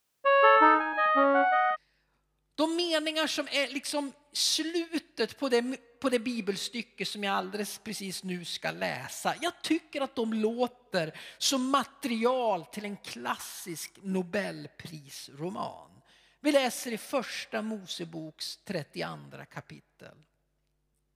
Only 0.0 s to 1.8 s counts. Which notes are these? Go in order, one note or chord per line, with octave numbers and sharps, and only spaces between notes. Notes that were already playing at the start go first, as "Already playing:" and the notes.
C#5
A4
D#4
G#5
D#5
C#4
F#5
D#5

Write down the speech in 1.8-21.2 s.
De meningar som är liksom slutet på det, på det bibelstycke som jag alldeles precis nu ska läsa. Jag tycker att de låter som material till en klassisk nobelprisroman. Vi läser i första Moseboks 32 kapitel.